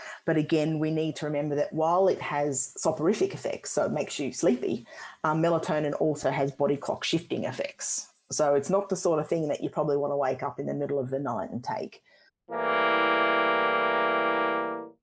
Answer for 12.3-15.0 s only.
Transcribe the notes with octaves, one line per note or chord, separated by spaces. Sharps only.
A2 E3 G3 A#3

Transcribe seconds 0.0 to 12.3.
But again, we need to remember that while it has soporific effects, so it makes you sleepy, um, melatonin also has body clock shifting effects. So it's not the sort of thing that you probably want to wake up in the middle of the night and take.